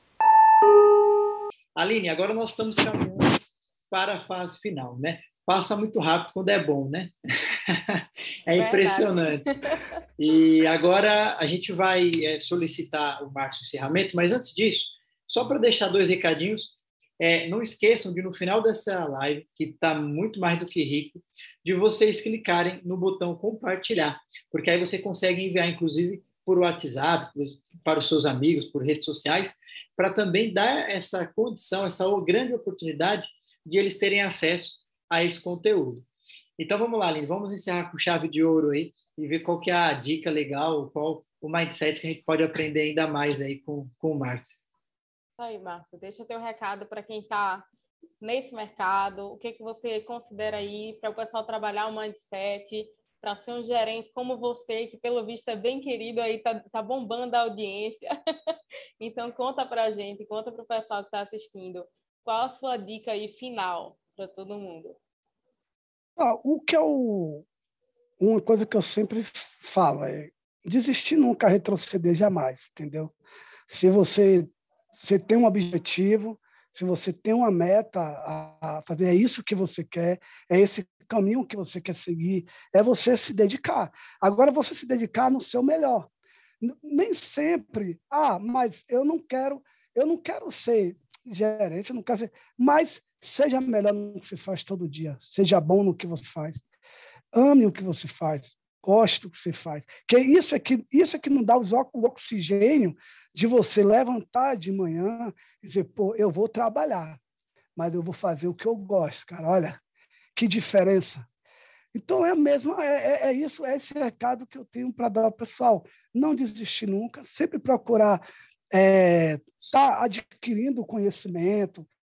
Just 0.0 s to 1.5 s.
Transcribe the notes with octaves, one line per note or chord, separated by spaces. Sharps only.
A5 A#5
G#4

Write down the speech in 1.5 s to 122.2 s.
Aline, agora nós estamos caminhando para a fase final, né? Passa muito rápido quando é bom, né? é impressionante. E agora a gente vai é, solicitar o Márcio encerramento, mas antes disso, só para deixar dois recadinhos, é, não esqueçam de no final dessa live, que está muito mais do que rico, de vocês clicarem no botão compartilhar, porque aí você consegue enviar, inclusive, por WhatsApp, para os seus amigos, por redes sociais, para também dar essa condição, essa grande oportunidade de eles terem acesso a esse conteúdo. Então vamos lá, Aline, vamos encerrar com chave de ouro aí e ver qual que é a dica legal, qual o mindset que a gente pode aprender ainda mais aí com, com o Márcio. Isso aí, Márcio. Deixa teu recado para quem está nesse mercado, o que, que você considera aí para o pessoal trabalhar o mindset, para ser um gerente como você, que pelo visto é bem querido aí, tá, tá bombando a audiência. então conta para a gente, conta para o pessoal que está assistindo, qual a sua dica aí final para todo mundo? Ah, o que eu. Uma coisa que eu sempre falo é desistir nunca, retroceder jamais, entendeu? Se você, você tem um objetivo, se você tem uma meta a fazer, é isso que você quer, é esse caminho que você quer seguir, é você se dedicar. Agora, você se dedicar no seu melhor. Nem sempre, ah, mas eu não quero, eu não quero ser gerente, eu não quero ser, mas Seja melhor no que você faz todo dia. Seja bom no que você faz. Ame o que você faz. Goste do que você faz. Que isso é que, isso é que não dá o oxigênio de você levantar de manhã e dizer, pô, eu vou trabalhar, mas eu vou fazer o que eu gosto, cara. Olha, que diferença. Então é mesmo, é, é, é isso, é esse recado que eu tenho para dar ao pessoal. Não desistir nunca, sempre procurar está é, adquirindo conhecimento,